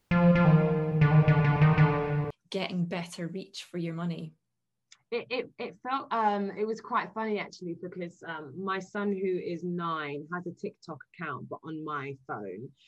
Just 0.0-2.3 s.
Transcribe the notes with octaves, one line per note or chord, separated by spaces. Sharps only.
F3
F3
D#3
D3
D#3
D3
D3
D#3
D3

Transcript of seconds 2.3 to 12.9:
getting better reach for your money. It, it, it felt um it was quite funny actually because um my son who is nine has a tiktok account but on my phone.